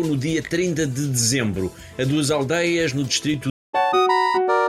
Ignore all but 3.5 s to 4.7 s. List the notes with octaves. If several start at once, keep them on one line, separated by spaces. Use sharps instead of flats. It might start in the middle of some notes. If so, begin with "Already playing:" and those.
C#5 F#5 A5
F#4 D#6
A#5 B5
F#4
A#4 D5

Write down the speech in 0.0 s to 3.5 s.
no dia 30 de dezembro, a duas aldeias no distrito